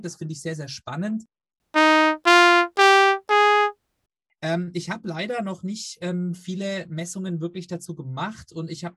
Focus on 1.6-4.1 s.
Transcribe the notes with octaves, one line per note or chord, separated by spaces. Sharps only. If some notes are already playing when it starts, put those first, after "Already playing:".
D#4
F4
G4
G#4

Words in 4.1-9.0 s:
Ähm, ich habe leider noch nicht ähm, viele Messungen wirklich dazu gemacht und ich habe